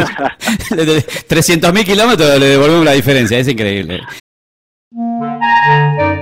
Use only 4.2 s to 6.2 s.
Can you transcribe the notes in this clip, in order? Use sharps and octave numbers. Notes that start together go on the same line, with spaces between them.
A#3
D3
G#5 A#5
D3
F#2 D#4 D5